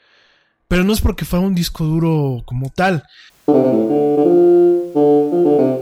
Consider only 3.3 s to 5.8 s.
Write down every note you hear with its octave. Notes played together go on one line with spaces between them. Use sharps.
D3
C3
C3
A2
D3
D3
F3
D3
F3
D3
C3